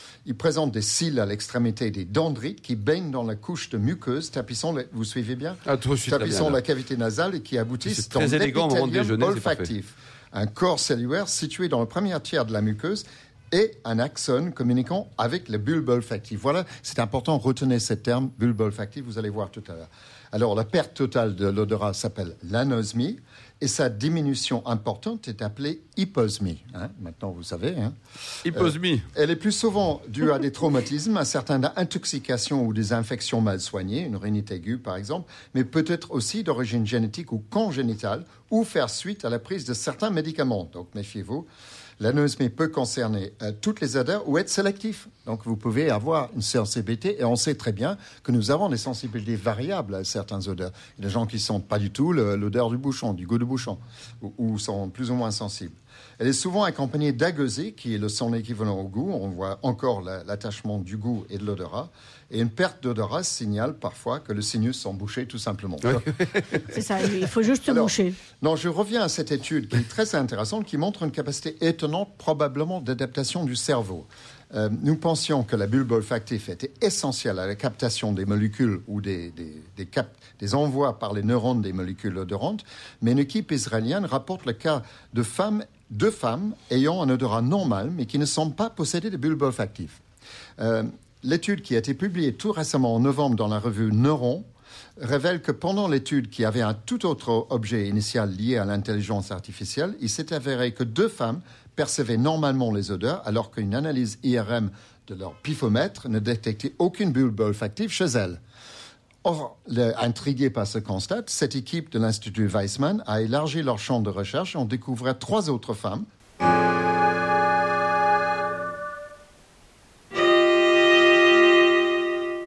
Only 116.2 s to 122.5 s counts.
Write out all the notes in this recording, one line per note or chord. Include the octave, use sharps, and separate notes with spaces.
F2 A2 D3 G#4 D5 G#5 D6 F#6
F4 G4 D#5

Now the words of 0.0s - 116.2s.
Ils présentent des cils à l'extrémité des dendrites qui baignent dans la couche de muqueuse, tapissant, les- vous suivez bien? Ah, Tapissant bien, la cavité nasale et qui aboutissent dans l'épithélium olfactif. Un corps cellulaire situé dans le premier tiers de la muqueuse et un axone communiquant avec le bulbe olfactif. Voilà, c'est important, retenez ce terme, bulbe olfactif, vous allez voir tout à l'heure. Alors, la perte totale de l'odorat s'appelle l'anosmie et sa diminution importante est appelée hyposmie. hein. Maintenant, vous savez. Hein. hyposmie. Elle est plus souvent due à des traumatismes, à certaines intoxications ou des infections mal soignées, une rhinite aiguë par exemple, mais peut-être aussi d'origine génétique ou congénitale, ou faire suite à la prise de certains médicaments. Donc méfiez-vous. L'anosmie peut concerner toutes les odeurs ou être sélectif. Donc vous pouvez avoir une sensibilité, et on sait très bien que nous avons des sensibilités variables à certaines odeurs. Il y a des gens qui ne sentent pas du tout l'odeur du bouchon, du goût du bouchon, ou, ou sont plus ou moins sensibles. Elle est souvent accompagnée d'agosée, qui est le son équivalent au goût. On voit encore la- l'attachement du goût et de l'odorat. Et une perte d'odorat signale parfois que le sinus sont bouchés tout simplement. C'est ça, il faut juste se Alors, moucher. Non, je reviens à cette étude qui est très intéressante, qui montre une capacité étonnante probablement d'adaptation du cerveau. Euh, nous pensions que la bulbe olfactive était essentielle à la captation des molécules ou des, des, des, cap- des envois par les neurones des molécules odorantes, mais une équipe israélienne rapporte le cas de femmes, deux femmes ayant un odorat normal, mais qui ne semblent pas posséder de bulbe olfactive. Euh, L'étude qui a été publiée tout récemment en novembre dans la revue Neuron révèle que pendant l'étude qui avait un tout autre objet initial lié à l'intelligence artificielle, il s'est avéré que deux femmes percevaient normalement les odeurs alors qu'une analyse IRM de leur pifomètre ne détectait aucune bulbe olfactive chez elles. Or, le- intrigué par ce constat, cette équipe de l'Institut Weizmann a élargi leur champ de recherche et ont découvert trois autres femmes.